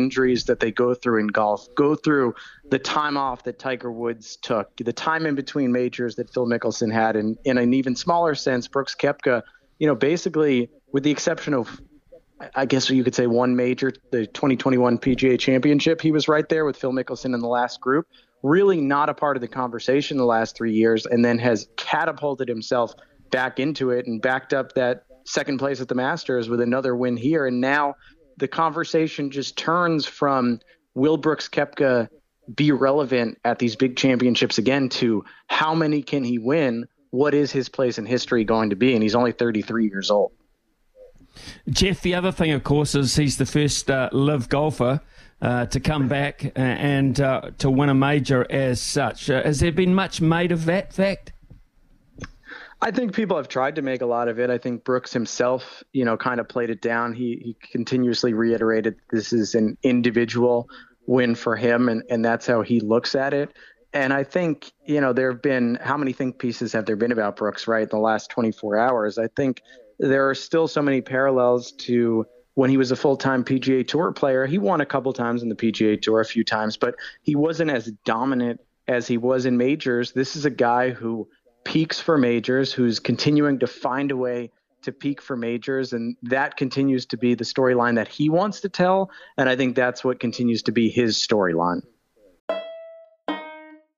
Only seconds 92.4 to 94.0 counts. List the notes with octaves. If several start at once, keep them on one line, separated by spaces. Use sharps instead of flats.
E5
D#4